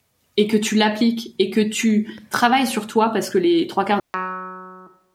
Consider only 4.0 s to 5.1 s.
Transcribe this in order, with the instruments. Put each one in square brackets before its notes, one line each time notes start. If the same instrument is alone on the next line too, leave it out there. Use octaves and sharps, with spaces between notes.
[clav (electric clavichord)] F#3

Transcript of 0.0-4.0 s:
et que tu l'appliques et que tu travailles sur toi, parce que les trois quarts